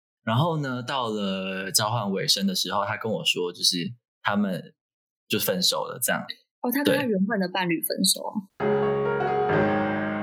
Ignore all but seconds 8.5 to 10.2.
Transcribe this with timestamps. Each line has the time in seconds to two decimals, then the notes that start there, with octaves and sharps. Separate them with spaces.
8.60 C#2 C#3 F#3 G#4
8.83 C#5
9.05 A#4
9.20 F#4
9.27 G#4
9.49 G#1 G#2 D#3 F#3